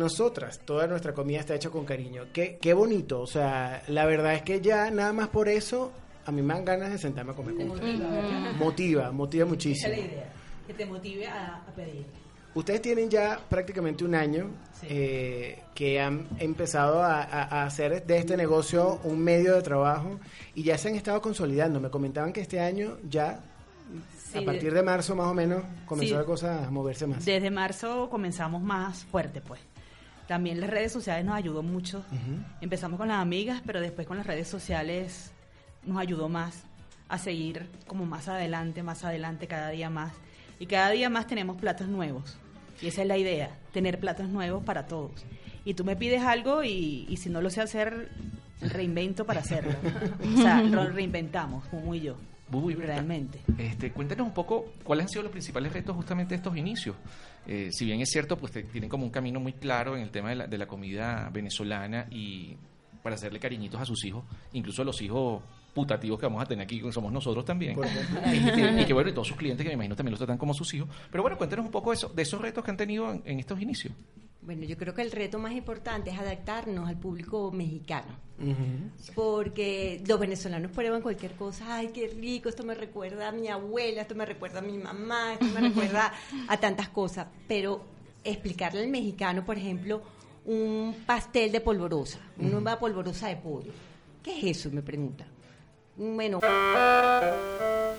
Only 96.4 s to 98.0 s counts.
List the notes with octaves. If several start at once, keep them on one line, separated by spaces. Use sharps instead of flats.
A3
G3
B3
B3
F3
G3
A3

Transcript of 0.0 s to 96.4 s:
nosotras. Toda nuestra comida está hecha con cariño. Qué, qué bonito. O sea, la verdad es que ya nada más por eso a mí me dan ganas de sentarme a comer. con ustedes. Motiva, motiva Esa muchísimo. es la idea, que te motive a, a pedir. Ustedes tienen ya prácticamente un año Sí. eh, que han empezado a hacer de este negocio un medio de trabajo y ya se han estado consolidando. Me comentaban que este año ya, Sí, a partir de marzo más o menos, comenzó Sí. la cosa a moverse más. Desde marzo comenzamos más fuerte, pues. También las redes sociales nos ayudó mucho. Empezamos con las amigas, pero después con las redes sociales nos ayudó más a seguir como más adelante, más adelante, cada día más. Y cada día más tenemos platos nuevos. Y esa es la idea, tener platos nuevos para todos. Y tú me pides algo y, y si no lo sé hacer, reinvento para hacerlo. o sea, lo reinventamos, Mumu y yo. ¿Verdad? realmente. Este, cuéntanos un poco cuáles han sido los principales retos justamente de estos inicios. Eh, si bien es cierto, pues tienen como un camino muy claro en el tema de la, de la comida venezolana y para hacerle cariñitos a sus hijos, incluso a los hijos putativos que vamos a tener aquí, que somos nosotros también. Y, que, y que, bueno, y todos sus clientes que me imagino también los tratan como sus hijos. Pero bueno, cuéntanos un poco de, eso, de esos retos que han tenido en, en estos inicios. Bueno, yo creo que el reto más importante es adaptarnos al público mexicano. Porque los venezolanos prueban cualquier cosa, ay, qué rico, esto me recuerda a mi abuela, esto me recuerda a mi mamá, esto me recuerda a tantas cosas. Pero explicarle al mexicano, por ejemplo, un pastel de polvorosa, una polvorosa de pollo. ¿Qué es eso? Me pregunta. Bueno,